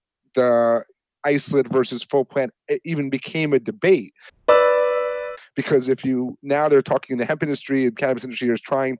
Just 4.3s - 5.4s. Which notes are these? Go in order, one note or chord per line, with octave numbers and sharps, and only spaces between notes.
B4 D5 E6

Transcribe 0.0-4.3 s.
the isolate versus full plant even became a debate